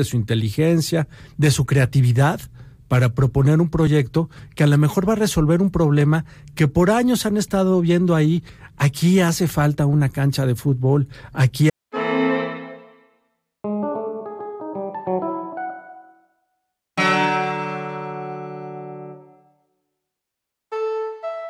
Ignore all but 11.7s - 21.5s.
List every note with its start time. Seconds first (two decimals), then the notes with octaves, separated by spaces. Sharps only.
11.93 E3 A#3 C4 A4
13.64 G#3
13.83 D4
13.95 A3
14.26 G#4
14.40 G#4
14.61 D#4
14.75 G3
14.95 A5
15.07 F#3
15.22 E4
15.57 F#5
16.97 D3 F#3
20.72 A4
21.23 E5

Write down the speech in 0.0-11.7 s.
su inteligencia, de su creatividad para proponer un proyecto que a lo mejor va a resolver un problema que por años han estado viendo ahí. Aquí hace falta una cancha de fútbol, aquí